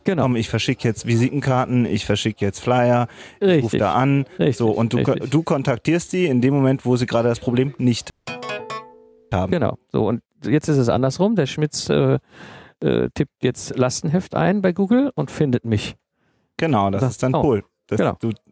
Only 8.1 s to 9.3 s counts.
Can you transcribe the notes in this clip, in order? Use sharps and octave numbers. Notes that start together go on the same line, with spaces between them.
E3 B3
A3
G#3
A4
A3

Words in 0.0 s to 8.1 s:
Genau. Komm, ich verschicke jetzt Visitenkarten, ich verschicke jetzt Flyer, Richtig. ich rufe da an. Richtig. So, und du, du kontaktierst die in dem Moment, wo sie gerade das Problem nicht